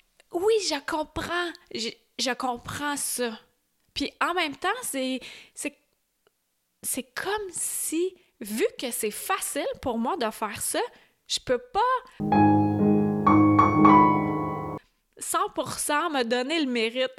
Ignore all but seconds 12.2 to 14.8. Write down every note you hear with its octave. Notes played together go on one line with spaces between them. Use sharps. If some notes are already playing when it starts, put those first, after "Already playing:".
Already playing: D#3 G#3
G#2 G#5
D#3 G#3
G#2 C#6
C#6
D#3 G#3
C#6
B5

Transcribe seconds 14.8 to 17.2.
100% me donner le mérite.